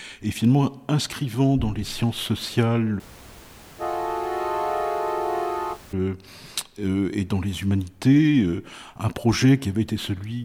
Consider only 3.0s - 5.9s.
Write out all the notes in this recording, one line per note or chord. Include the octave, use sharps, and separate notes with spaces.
F4 F#4 G#4 A4 D#5